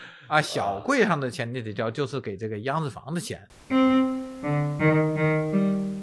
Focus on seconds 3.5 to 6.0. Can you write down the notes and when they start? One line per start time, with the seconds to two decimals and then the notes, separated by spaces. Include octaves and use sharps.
3.71 C4
4.44 D3
4.80 D#3
5.17 D#3
5.53 G3